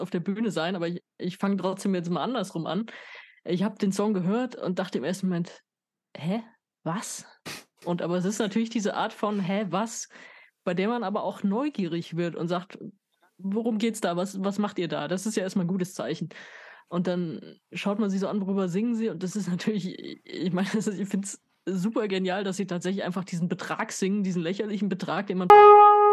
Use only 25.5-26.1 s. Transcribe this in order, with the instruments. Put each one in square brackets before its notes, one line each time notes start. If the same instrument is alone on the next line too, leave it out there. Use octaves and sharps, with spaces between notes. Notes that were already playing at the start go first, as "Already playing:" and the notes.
Already playing: [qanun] G#4